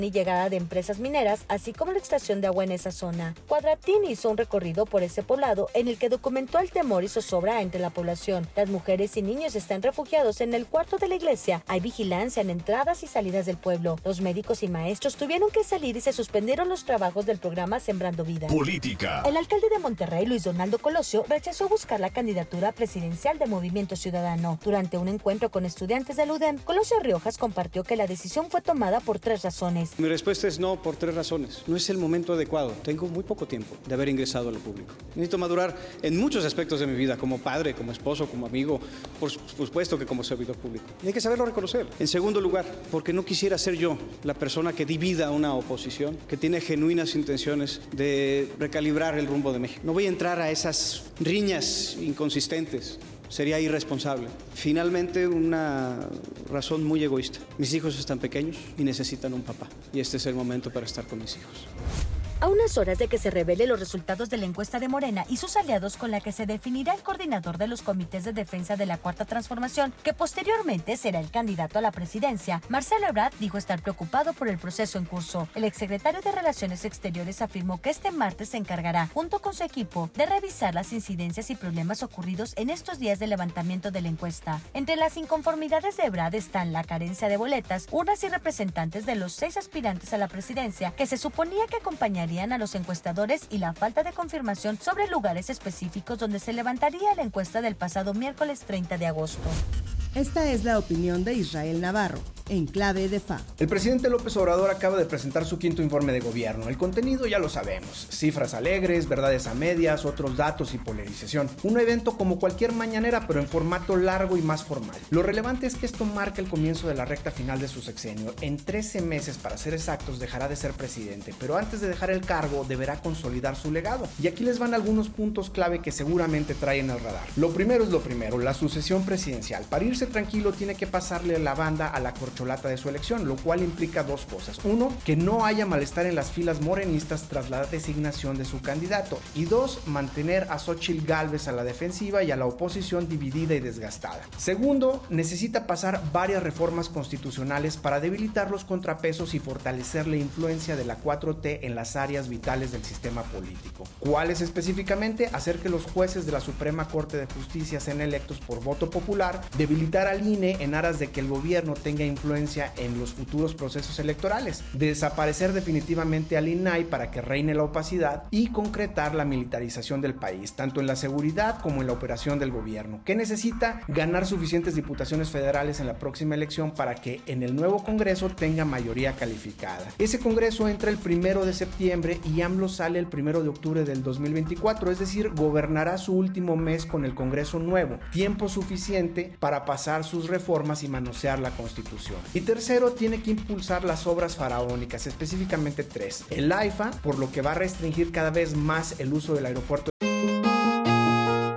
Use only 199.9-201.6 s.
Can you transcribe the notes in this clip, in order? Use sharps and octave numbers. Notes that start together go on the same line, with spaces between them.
G#3 C5
G#3
A#3 G#4
A#3
A#2 G#4
A#2
A#4